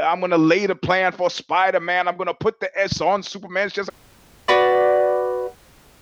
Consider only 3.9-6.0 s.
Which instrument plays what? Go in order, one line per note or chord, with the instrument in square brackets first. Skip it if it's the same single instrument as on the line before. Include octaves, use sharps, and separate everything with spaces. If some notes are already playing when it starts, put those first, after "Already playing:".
[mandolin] F#4 B4 D5